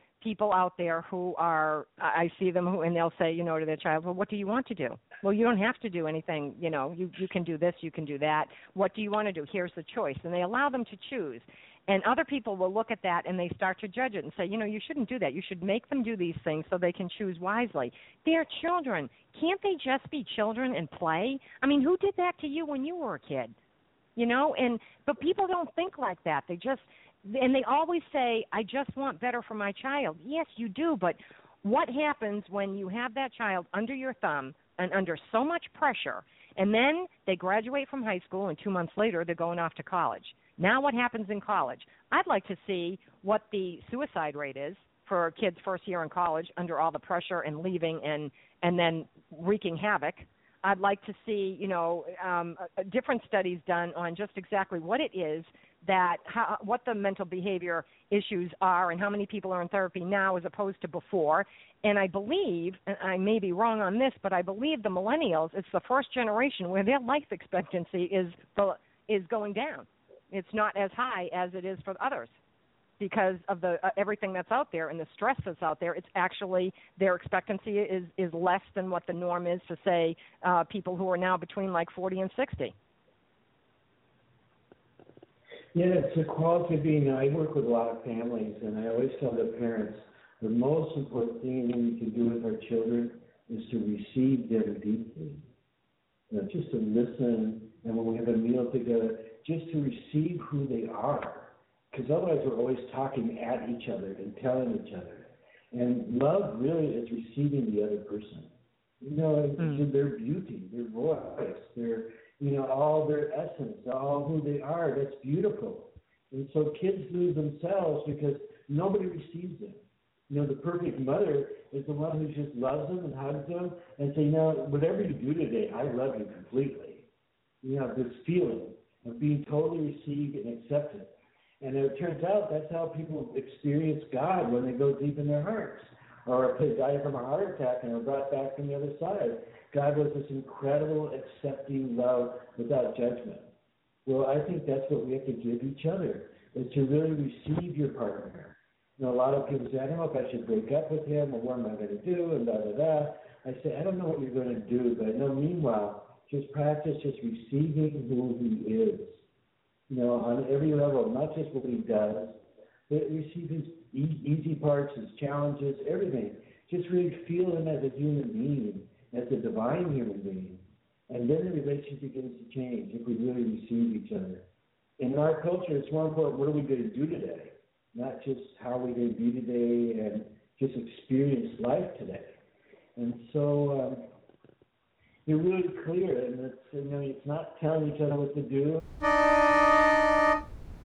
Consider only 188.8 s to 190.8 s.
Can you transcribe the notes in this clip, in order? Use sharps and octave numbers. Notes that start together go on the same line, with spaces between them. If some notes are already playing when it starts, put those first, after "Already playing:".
D4 D#4 D5 D#5